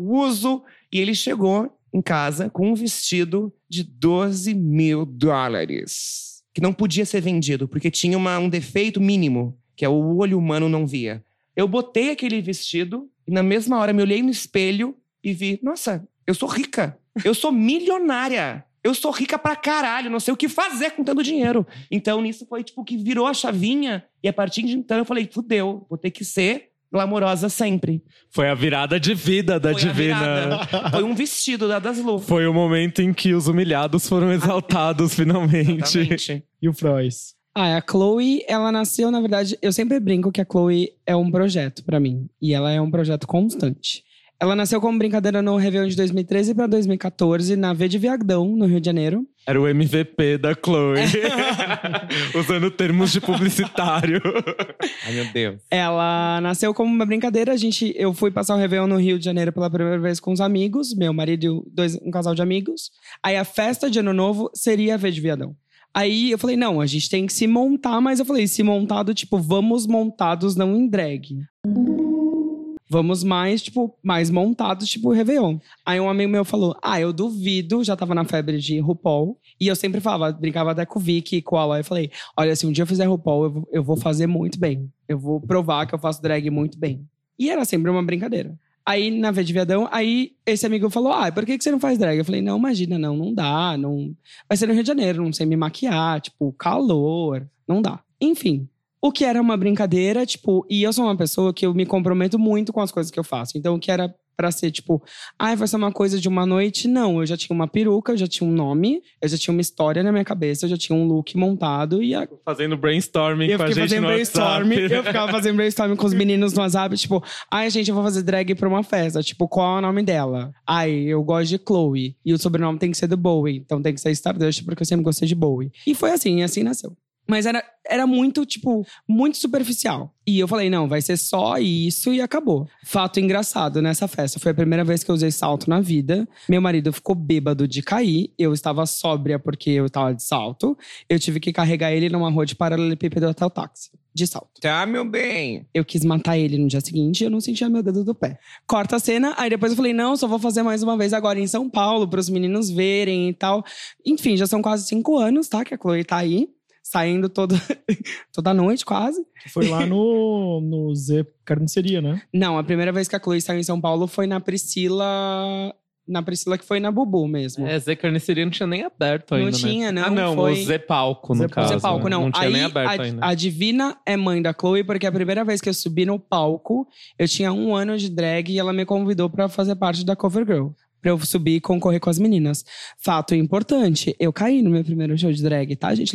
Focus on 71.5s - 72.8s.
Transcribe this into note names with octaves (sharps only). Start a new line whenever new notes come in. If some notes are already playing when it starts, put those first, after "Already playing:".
G#3
B3
D#4
D#4